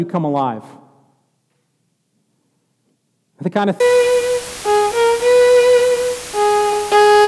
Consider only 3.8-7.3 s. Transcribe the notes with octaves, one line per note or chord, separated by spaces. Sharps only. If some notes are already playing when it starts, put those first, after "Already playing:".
Already playing: B4
G#4
A#4
B4
G#4
G#4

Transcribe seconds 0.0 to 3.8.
you come alive. The kind of